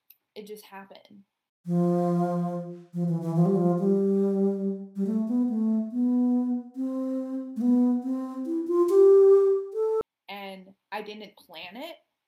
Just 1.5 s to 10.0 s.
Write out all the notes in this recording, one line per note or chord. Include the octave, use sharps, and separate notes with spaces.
F3
F3
E3
E3
F3
G3
F3
G3
G3
A3
B3
A3
B3
C4
A3
B3
C4
E4
F4
G4
A4